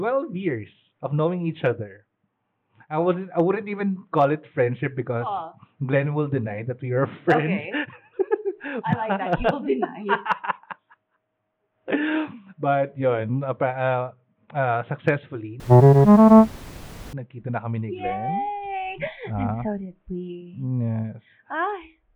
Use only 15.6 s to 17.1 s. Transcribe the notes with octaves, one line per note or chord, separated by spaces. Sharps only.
B2
C#3
C#3
G#3
A3
A3